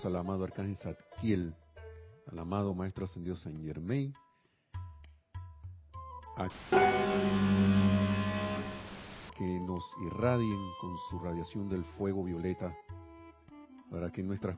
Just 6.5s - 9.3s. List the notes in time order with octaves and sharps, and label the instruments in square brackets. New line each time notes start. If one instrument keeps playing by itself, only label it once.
[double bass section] G1 G2 [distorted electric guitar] G#3 C#4 [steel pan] F#4 G4 F#5